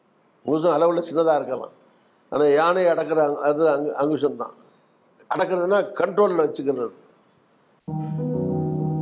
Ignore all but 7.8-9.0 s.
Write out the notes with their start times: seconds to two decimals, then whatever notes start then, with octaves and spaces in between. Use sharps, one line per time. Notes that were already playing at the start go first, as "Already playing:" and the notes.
7.88 D#3
8.03 D#3
8.18 B3
8.33 F#2
8.48 D#3
8.64 F#2
8.79 D#3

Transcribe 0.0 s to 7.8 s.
அங்குஷம் அளவில் சின்னதாக இருக்கலாம். ஆனால் யானை அடக்கிற அங் அது அங்கு அங்குஷம் தான். அடக்கிறதுனா கண்ட்ரோலில் வச்சுக்கிறது.